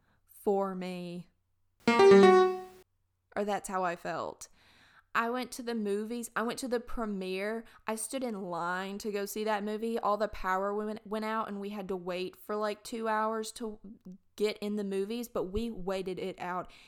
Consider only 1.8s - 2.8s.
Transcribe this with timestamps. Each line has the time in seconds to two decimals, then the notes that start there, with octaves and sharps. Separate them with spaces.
1.87 A#3
1.99 G4
2.11 G3
2.23 F#4